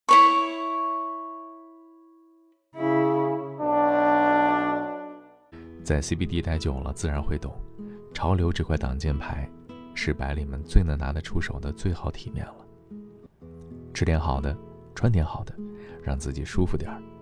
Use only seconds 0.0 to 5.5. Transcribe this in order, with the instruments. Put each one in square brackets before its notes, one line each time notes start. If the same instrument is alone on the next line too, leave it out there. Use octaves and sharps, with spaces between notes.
[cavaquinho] E4 C#5 C#6
[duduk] C#3 [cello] E4
[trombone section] B1 D4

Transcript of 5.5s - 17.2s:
在 CBD 待久了，自然会懂，潮流这块挡箭牌，是白领们最能拿得出手的最好体面了。吃点好的，穿点好的，让自己舒服点儿，